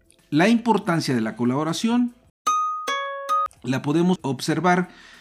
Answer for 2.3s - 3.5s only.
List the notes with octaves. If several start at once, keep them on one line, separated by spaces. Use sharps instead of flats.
D#6
C#5
D#6